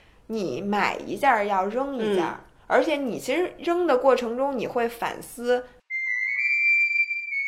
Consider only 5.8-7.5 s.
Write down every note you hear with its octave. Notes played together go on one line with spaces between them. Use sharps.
C7
B6
C7
C#7
D7
C#7